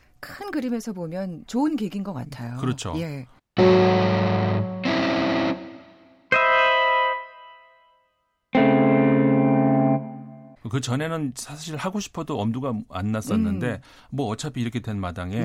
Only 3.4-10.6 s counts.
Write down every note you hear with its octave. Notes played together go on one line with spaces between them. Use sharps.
G#2 F#3 F#4 A4
C4 C#4 E4
C5 D#5 E5 B5
C#3 A3 C4